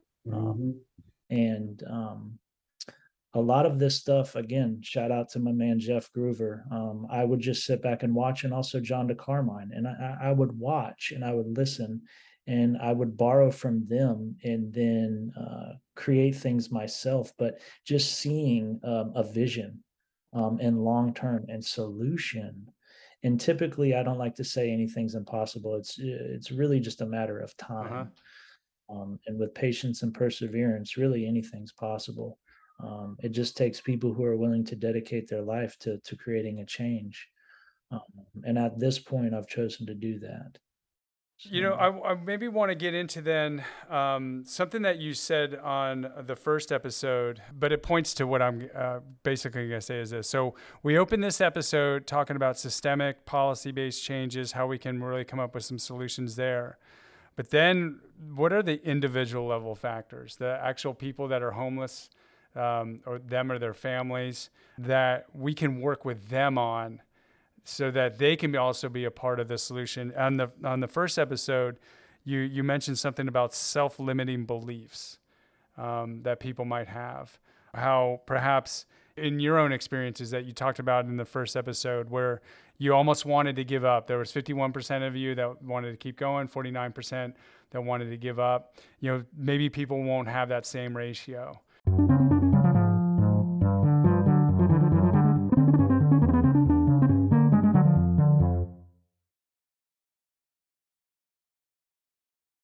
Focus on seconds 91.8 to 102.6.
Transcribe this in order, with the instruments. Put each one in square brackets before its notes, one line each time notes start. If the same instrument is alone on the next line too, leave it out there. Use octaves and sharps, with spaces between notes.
[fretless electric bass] F#2
D4
C#3 C4
C4
F#2 D4
C#4
C#3 G3
F3
G#2 F3
G#2
G2
D3
G2 F3
D3 F#3
F#2
F3
D3 E3
F3
F#2 E3
F3
D3 G3
G#3
G2
B3
D3 C4
C#4
D4
G2 C#4
C4
D3
C#4
E2 A#3
C4
B3
C#3 C4
D4
E2 D4
C#3
C4
G2 C#4
D3 A#3
G2 G#3
G#3
D3 F#3
F3
F2
D3
F2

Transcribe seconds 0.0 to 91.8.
Mhm. And um, a lot of this stuff, again, shout out to my man Jeff Groover. Um, I would just sit back and watch, and also John DeCarmine, and I, I I would watch and I would listen, and I would borrow from them, and then uh, create things myself. But just seeing um, a vision um, and long term and solution. And typically, I don't like to say anything's impossible. It's it's really just a matter of Uh-huh. time. Um, and with patience and perseverance, really anything's possible. Um, it just takes people who are willing to dedicate their life to to creating a change. Um, and at this point, I've chosen to do that. You know, I, I maybe want to get into then um, something that you said on the first episode, but it points to what I'm uh, basically going to say is this. So, we opened this episode talking about systemic policy based changes, how we can really come up with some solutions there. But then, what are the individual level factors, the actual people that are homeless, um, or them or their families, that we can work with them on so that they can also be a part of the solution. On the on the first episode, you you mentioned something about self-limiting beliefs um, that people might have. How perhaps in your own experiences that you talked about in the first episode, where you almost wanted to give up. There was 51% of you that wanted to keep going, 49% that wanted to give up. You know, maybe people won't have that same ratio.